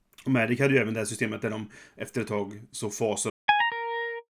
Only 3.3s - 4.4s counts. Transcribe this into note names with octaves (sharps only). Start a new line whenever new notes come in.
G#5
A#5
A#4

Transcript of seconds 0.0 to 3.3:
Och Magic hade ju även det här systemet där de efter ett tag så fasar